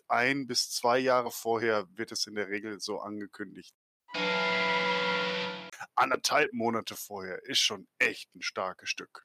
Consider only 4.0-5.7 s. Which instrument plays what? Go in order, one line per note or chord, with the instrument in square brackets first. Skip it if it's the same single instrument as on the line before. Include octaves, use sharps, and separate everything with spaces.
[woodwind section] E3 F#3 D4 [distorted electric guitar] A#3 C#4 [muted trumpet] F5 [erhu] B5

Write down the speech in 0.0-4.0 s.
Ein bis zwei Jahre vorher wird es in der Regel so angekündigt